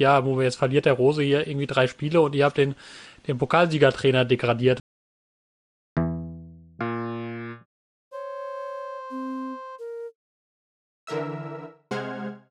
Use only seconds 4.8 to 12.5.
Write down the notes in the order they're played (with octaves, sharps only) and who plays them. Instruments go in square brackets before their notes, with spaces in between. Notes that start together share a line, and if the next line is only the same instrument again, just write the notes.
[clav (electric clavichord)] E2 E3
[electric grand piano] A#2 [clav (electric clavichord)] F5
[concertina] C5 [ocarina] C#5
[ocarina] C4
A#4
[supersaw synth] D3 E3 A#4 E5 E6
C3 G#3 C5 F#5 F6 G#6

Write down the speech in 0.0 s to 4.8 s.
ja, wo wir jetzt verliert der Rose hier irgendwie drei Spiele und ihr habt den den Pokalsiegertrainer degradiert.